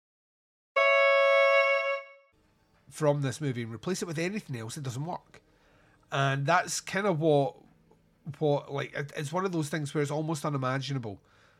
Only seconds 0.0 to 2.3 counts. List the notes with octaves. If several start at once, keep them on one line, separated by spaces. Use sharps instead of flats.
C#5 E5